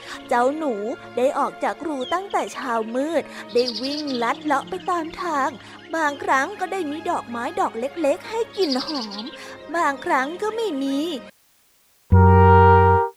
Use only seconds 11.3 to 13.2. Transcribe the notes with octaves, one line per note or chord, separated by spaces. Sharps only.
F#2 G4 A#4